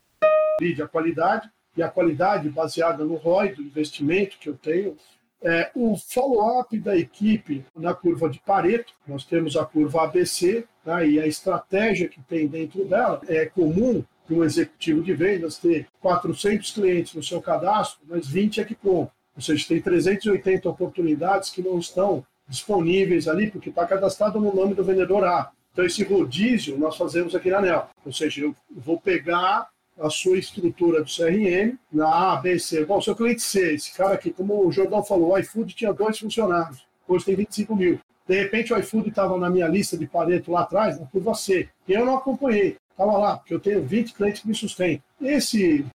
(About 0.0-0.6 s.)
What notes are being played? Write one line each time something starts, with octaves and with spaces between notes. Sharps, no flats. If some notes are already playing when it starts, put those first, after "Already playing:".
D#5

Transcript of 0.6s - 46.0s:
lead, a qualidade, e a qualidade baseada no ROI, do investimento que eu tenho. É, o follow-up da equipe na curva de Pareto, nós temos a curva ABC, né, e a estratégia que tem dentro dela é comum um executivo de vendas ter 400 clientes no seu cadastro, mas 20 é que compram. Ou seja, tem 380 oportunidades que não estão disponíveis ali, porque está cadastrado no nome do vendedor A. Então, esse rodízio nós fazemos aqui na ANEL. Ou seja, eu vou pegar a sua estrutura do CRM na A, B, C. Bom, seu cliente C, esse cara aqui, como o Jordão falou, o iFood tinha dois funcionários, hoje tem 25 mil. De repente, o iFood estava na minha lista de Pareto lá atrás, na curva C, e eu não acompanhei. Estava lá, porque eu tenho 20 clientes que me sustentam. Esse